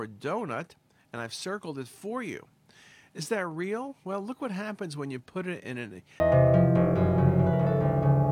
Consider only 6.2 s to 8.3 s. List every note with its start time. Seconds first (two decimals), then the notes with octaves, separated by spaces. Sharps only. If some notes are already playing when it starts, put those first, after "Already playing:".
Already playing: E2 D#5
6.32 C3
6.54 F3
6.75 F1
6.95 F#2
7.18 C#3
7.39 E3
7.46 B4
7.53 A#4
7.59 G1
7.66 A4
7.81 D2
8.02 C#3